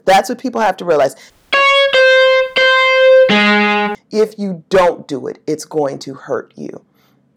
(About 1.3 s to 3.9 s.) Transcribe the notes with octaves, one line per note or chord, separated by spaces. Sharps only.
C#5
C5
C5
G#3